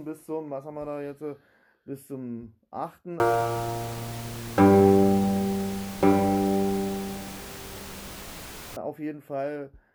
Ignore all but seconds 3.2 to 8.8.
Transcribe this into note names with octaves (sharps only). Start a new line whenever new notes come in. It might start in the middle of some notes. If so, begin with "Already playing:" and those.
Already playing: A#2 A#3
G2 G3
G2 G3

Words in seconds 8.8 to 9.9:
auf jeden Fall,